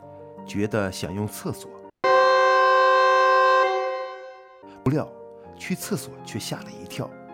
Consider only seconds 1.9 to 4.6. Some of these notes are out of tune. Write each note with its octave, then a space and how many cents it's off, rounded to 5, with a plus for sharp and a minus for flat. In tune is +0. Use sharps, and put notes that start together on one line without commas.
F#4 +45 C5 +0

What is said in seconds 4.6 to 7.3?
不料去厕所却吓了一跳，